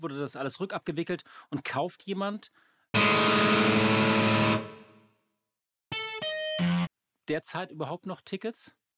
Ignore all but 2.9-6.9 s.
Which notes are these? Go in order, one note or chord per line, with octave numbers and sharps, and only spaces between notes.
A2 G#3
A4
D#5
F2